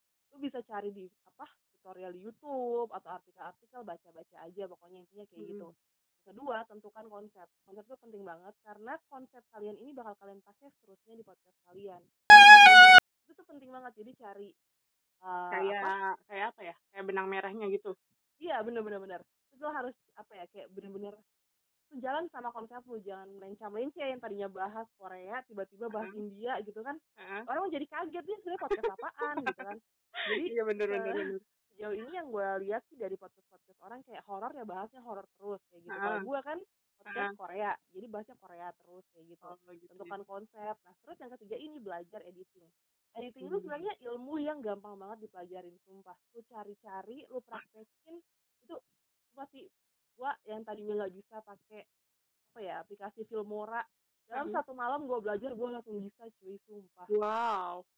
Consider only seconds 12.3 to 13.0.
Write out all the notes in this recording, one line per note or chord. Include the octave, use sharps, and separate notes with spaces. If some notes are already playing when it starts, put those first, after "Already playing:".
Already playing: G#5
F#5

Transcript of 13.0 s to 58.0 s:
Itu tuh penting banget. Jadi cari uh, apa? Kayak kayak apa ya? Kayak benang merahnya gitu. Iya, bener bener bener. Lo harus apa ya? Kayak bener-bener sejalan sama konsep lu, jangan melencang-melenceng yang tadinya bahas Korea tiba-tiba bahas Heeh. India gitu kan. Heeh. Orang jadi kaget nih sebenarnya podcast apaan gitu kan. Jadi Iya bener bener eh, bener. sejauh ini yang gue lihat sih dari podcast-podcast orang kayak horor ya bahasnya horor terus kayak gitu. Heeh. Kalau gue kan podcast Heeh. Korea, jadi bahasnya Korea terus kayak gitu. Oh gitu ya. Tentukan konsep. Nah, terus yang ketiga ini belajar editing. Editing itu Mhm. sebenarnya ilmu yang gampang banget dipelajarin, sumpah. Lu cari-cari, lu praktekin, itu pasti gua yang tadinya nggak bisa pakai apa ya aplikasi Filmora dalam Mhm. satu malam gue belajar gue langsung bisa cuy sumpah Wow.